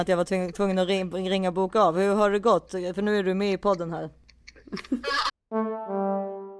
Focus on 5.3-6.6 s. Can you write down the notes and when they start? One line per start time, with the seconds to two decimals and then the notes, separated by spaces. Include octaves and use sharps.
5.52 A3
5.88 G3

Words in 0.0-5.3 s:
att jag var tvungen, att ring, ringa och boka av. Hur har det gått? För nu är du med i podden här.